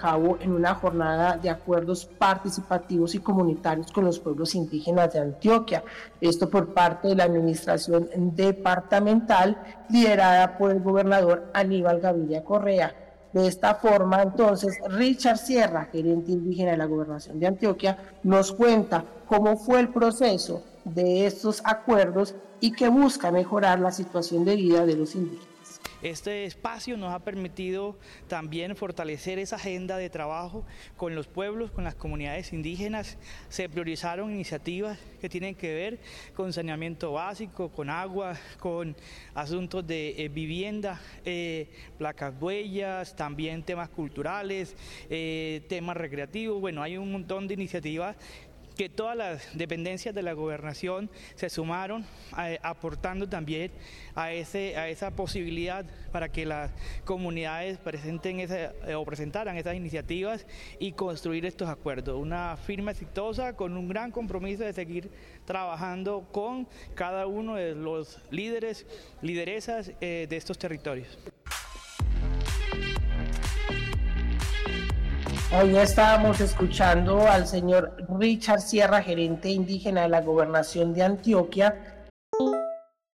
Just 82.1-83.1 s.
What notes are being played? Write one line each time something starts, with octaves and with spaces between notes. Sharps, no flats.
A4
C4
G#4
E5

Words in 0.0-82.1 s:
cabo en una jornada de acuerdos participativos y comunitarios con los pueblos indígenas de Antioquia. Esto por parte de la administración departamental liderada por el gobernador Aníbal Gaviria Correa. De esta forma, entonces, Richard Sierra, gerente indígena de la gobernación de Antioquia, nos cuenta cómo fue el proceso de estos acuerdos y que busca mejorar la situación de vida de los indígenas. Este espacio nos ha permitido también fortalecer esa agenda de trabajo con los pueblos, con las comunidades indígenas. Se priorizaron iniciativas que tienen que ver con saneamiento básico, con agua, con asuntos de eh, vivienda, eh, placas huellas, también temas culturales, eh, temas recreativos. Bueno, hay un montón de iniciativas que todas las dependencias de la gobernación se sumaron aportando también a, ese, a esa posibilidad para que las comunidades presenten eh, o presentaran esas iniciativas y construir estos acuerdos. Una firma exitosa con un gran compromiso de seguir trabajando con cada uno de los líderes, lideresas eh, de estos territorios. Hoy estábamos escuchando al señor Richard Sierra, gerente indígena de la gobernación de Antioquia,